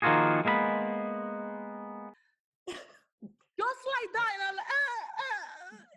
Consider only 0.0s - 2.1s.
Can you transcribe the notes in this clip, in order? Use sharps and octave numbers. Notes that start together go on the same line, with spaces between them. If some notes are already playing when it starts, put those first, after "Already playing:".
D#3 F3 A#3 F4 F#4 G#4
G#3 A#3 B3 E5 B5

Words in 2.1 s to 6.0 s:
Yeah. just like that. And I'm like, ah, ah.